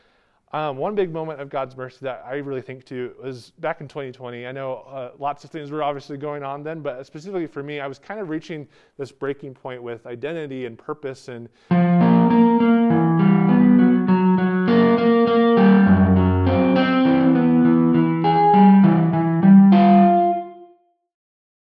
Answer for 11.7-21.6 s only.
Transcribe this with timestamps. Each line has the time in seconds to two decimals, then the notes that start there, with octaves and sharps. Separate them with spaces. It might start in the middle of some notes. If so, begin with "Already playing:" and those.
11.71 F3
12.01 A#3
12.30 A#3
12.60 A#3
12.90 E3
13.19 G3
13.49 B3
13.79 F#3
14.08 F#3
14.38 F#3
14.68 A#3
14.98 A#3
15.27 A#3
15.57 G3
15.86 F#2
16.16 F#3
16.46 C4
16.76 C4
17.05 E3
17.35 B3
17.65 E3
17.94 E3
18.24 G#4
18.54 G3
18.84 E3
19.13 E3
19.43 G3
19.72 F4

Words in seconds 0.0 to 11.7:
Um, one big moment of God's mercy that I really think to was back in 2020. I know uh, lots of things were obviously going on then, but specifically for me, I was kind of reaching this breaking point with identity and purpose and